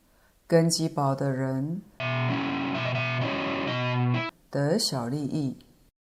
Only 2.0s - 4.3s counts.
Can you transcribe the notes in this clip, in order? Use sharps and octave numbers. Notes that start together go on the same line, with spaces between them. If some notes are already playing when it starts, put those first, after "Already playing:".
Already playing: B2 E5
F#3 C#4 E4
B2 E5
D#5
E5
F#3 C#4 E4 D#5
B2 D#5
E4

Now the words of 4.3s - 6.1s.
得小利益，